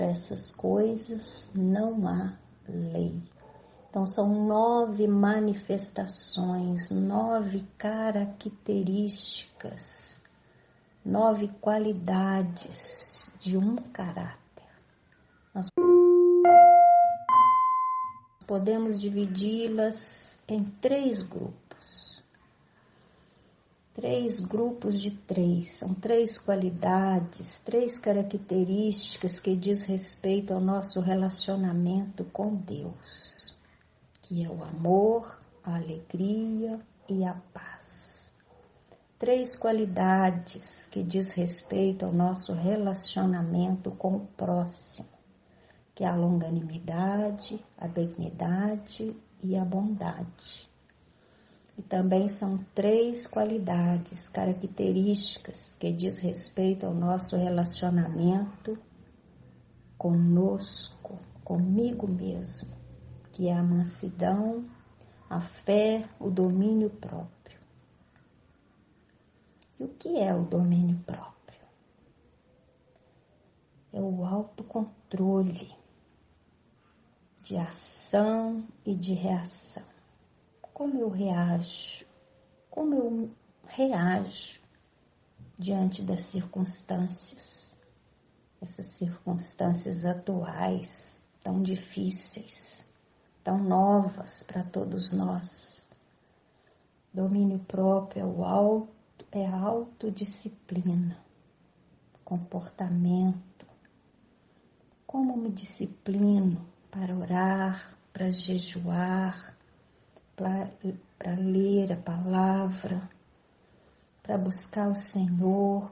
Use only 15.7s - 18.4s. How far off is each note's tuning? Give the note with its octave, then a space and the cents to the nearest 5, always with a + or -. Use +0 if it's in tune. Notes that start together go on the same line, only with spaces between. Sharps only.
F4 +20
F5 +0
C6 -25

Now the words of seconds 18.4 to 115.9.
podemos dividi-las em três grupos. Três grupos de três, são três qualidades, três características que diz respeito ao nosso relacionamento com Deus, que é o amor, a alegria e a paz. Três qualidades que diz respeito ao nosso relacionamento com o próximo, que é a longanimidade, a benignidade e a bondade. E também são três qualidades, características que diz respeito ao nosso relacionamento conosco, comigo mesmo, que é a mansidão, a fé, o domínio próprio. E o que é o domínio próprio? É o autocontrole de ação e de reação. Como eu reajo? Como eu reajo diante das circunstâncias? Essas circunstâncias atuais tão difíceis tão novas para todos nós. Domínio próprio é o alto, é a autodisciplina, comportamento. Como me disciplino para orar, para jejuar, para ler a palavra, para buscar o Senhor,